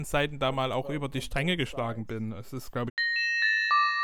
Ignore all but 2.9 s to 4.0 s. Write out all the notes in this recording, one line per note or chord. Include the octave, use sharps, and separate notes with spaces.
A#6
E7
A6
D6